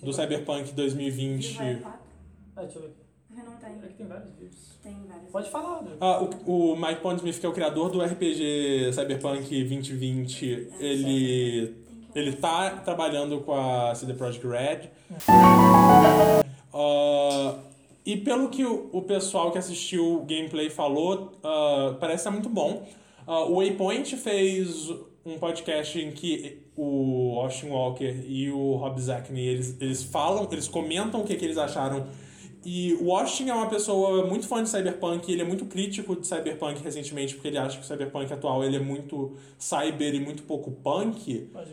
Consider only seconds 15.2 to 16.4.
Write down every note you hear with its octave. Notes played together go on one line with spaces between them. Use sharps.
A2 F#3 B3 A5
C#6
B5
G#5
D#3 A3 F#5
E5
D#5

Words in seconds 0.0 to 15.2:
do Cyberpunk 2020. Viva é? Ah, deixa eu ver aqui. Não tem. É que tem vários vídeos. Tem vários. Pode falar, Rodrigo. Ah, o, o Mike Pondsmith, que é o criador do RPG Cyberpunk 2020, ele, ele tá trabalhando com a CD Projekt Red.